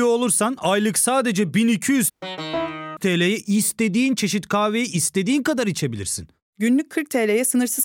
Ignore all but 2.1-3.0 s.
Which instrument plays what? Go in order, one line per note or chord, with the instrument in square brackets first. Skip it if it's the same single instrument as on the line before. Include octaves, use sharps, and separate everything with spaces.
[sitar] F#3
D#3
[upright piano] E4